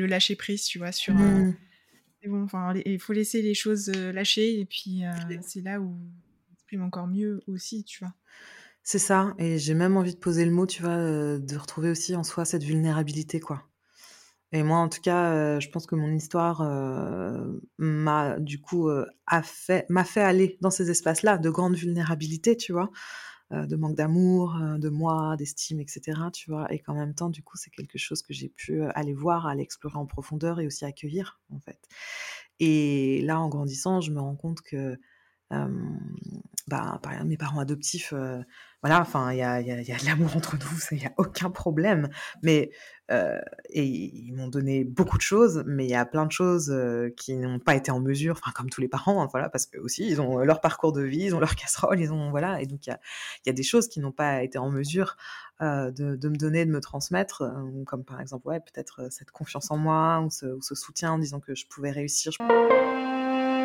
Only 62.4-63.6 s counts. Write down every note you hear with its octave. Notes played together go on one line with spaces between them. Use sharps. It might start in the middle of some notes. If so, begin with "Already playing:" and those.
Already playing: A#3
A#4
C4 C5